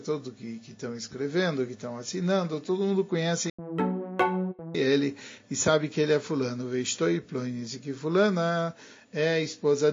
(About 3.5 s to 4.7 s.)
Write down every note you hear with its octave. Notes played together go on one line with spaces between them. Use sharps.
E3
F#3 B3 D4 A4
F#4 B4 F#5 A5
E3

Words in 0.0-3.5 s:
todos que, estão escrevendo, que estão assinando, todo mundo conhece